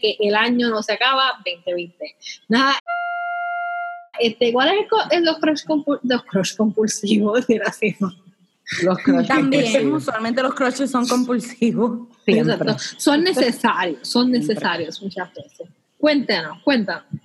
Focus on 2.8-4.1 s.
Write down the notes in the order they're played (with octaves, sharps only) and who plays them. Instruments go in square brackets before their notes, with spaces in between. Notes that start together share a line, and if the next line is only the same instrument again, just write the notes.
[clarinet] F5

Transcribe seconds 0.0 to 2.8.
que el año no se acaba, 2020. Nada,